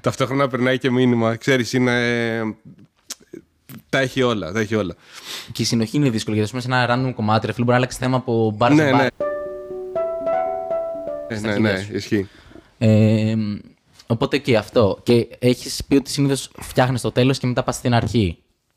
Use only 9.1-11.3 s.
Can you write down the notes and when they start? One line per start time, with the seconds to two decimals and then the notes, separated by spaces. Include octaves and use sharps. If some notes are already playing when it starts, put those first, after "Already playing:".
9.21 F#4 D5
9.46 F#4
9.70 F#4
9.96 G4 E5
10.21 C#4
10.26 E5
10.33 F#5
10.46 G4
10.71 C#5 E5
10.95 D4
11.07 D5